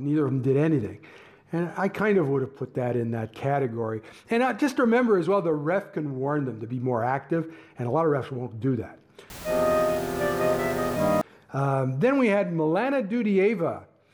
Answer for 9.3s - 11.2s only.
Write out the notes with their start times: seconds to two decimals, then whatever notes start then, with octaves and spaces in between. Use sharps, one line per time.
9.45 E2 C3 F3 D#5
10.20 D5
10.39 D#5
10.58 E5
10.76 D#5
10.94 G2 D#3 G3 A#3 D#5